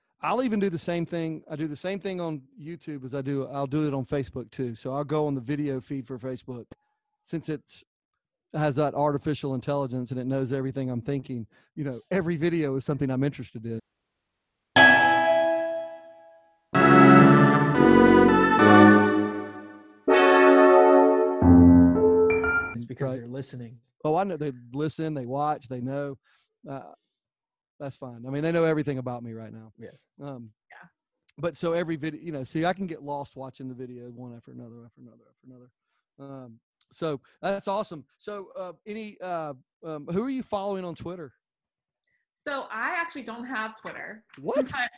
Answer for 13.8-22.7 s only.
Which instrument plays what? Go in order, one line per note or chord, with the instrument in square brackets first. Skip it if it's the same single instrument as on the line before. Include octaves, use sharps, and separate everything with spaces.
[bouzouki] E4 G#5
[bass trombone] C#2 [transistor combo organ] C#3 F#3 E5
[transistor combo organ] D3
[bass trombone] F#1 [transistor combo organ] B3
[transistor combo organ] A4
[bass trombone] G#2 [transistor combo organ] D4 F#4
[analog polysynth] C#4 F#4 A4 D#5
[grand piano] F2
A4
D7
F6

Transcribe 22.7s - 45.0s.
It's because right? they're listening. Oh, I know they listen, they watch, they know. Uh, that's fine. I mean, they know everything about me right now. Yes. Um, yeah. But so every video, you know, see, I can get lost watching the video one after another, after another, after another. Um, so that's awesome. So, uh, any uh, um, who are you following on Twitter? So I actually don't have Twitter. What?